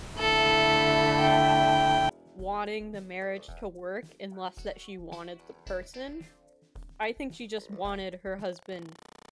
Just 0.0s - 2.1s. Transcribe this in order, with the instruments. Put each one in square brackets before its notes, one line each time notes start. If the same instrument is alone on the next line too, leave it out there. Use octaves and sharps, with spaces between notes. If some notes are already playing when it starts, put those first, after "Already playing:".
[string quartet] D3 A3 E4 [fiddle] A4
[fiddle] G5